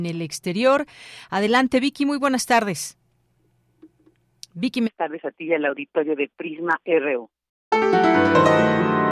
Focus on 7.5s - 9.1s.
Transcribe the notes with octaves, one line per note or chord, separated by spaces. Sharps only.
A3 A4
G4
F#3 F#4
E4
G2 B4
B4
D#3 C5
D#5
A3
F#3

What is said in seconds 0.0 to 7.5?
el exterior. Adelante, Vicky, muy buenas tardes. Vicky, buenas tardes a ti y al auditorio de Prisma RO.